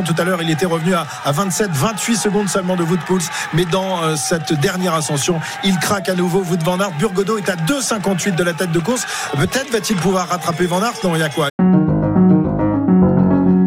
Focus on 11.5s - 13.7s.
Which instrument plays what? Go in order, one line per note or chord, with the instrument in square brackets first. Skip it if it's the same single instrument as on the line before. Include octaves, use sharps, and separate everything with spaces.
[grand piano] F#3
D#3
G#1
G#2
F#3
D#3
G#1
G#2
C#4
F#3
F#1
F#2
C#4
F#3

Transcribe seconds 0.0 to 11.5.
Tout à l'heure, il était revenu à, à 27, 28 secondes seulement de Wout Poels, mais dans euh, cette dernière ascension, il craque à nouveau. Wout Van Aert, Burgodo est à 2,58 de la tête de course. Peut-être va-t-il pouvoir rattraper Van Aert Non, il y a quoi?